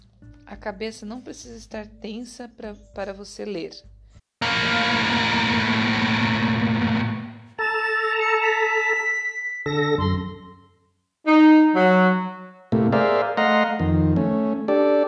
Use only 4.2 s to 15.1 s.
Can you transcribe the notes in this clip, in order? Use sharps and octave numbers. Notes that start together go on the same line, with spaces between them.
A2 A#3
A4 A5 A#5 A6
C#7
B6
D3 A4 A#6
F#2 C6
D#4
F#3
A2 C3 A3 A#3
G#4 A#4 C5 D5 E5 F5
A3 D#5 F5 F#5 A#5 C6
F2 D#3
A3 C#4
D4 G4 A4 D5